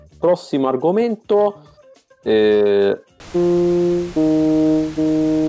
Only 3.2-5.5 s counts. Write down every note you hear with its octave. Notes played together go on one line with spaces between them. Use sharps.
F3
D#3
D#3